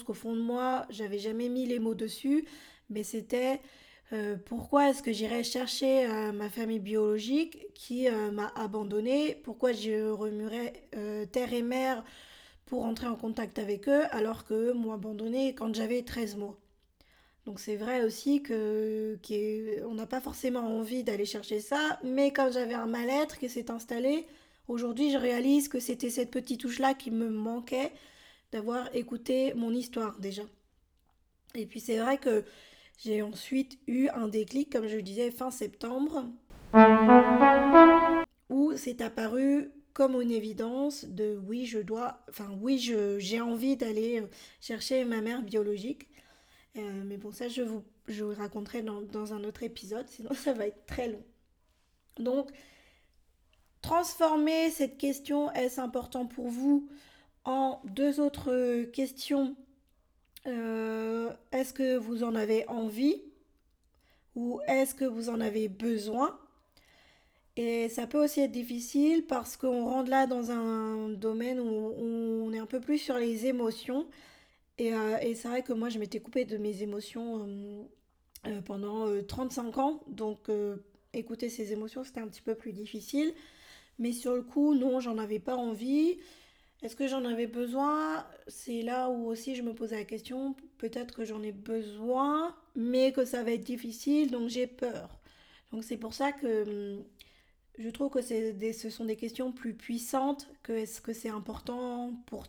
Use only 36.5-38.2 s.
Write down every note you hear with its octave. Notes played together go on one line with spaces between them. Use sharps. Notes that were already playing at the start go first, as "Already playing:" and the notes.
A3
B3
C#4
E4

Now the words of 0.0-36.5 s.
qu'au fond de moi, j'avais jamais mis les mots dessus, mais c'était euh, pourquoi est-ce que j'irais chercher euh, ma famille biologique qui m'a abandonnée? Pourquoi je remuerais terre et mer pour entrer en contact avec eux alors qu'eux m'ont abandonné quand j'avais 13 mois donc c'est vrai aussi que qu'on n'a pas forcément envie d'aller chercher ça, mais quand j'avais un mal-être qui s'est installé, aujourd'hui je réalise que c'était cette petite touche-là qui me manquait d'avoir écouté mon histoire déjà. Et puis c'est vrai que j'ai ensuite eu un déclic, comme je le disais, fin septembre,